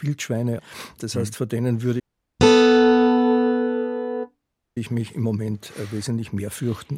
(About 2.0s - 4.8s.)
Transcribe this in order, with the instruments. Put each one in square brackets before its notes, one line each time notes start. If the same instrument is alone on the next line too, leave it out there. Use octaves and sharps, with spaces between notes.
[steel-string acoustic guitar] B3 A4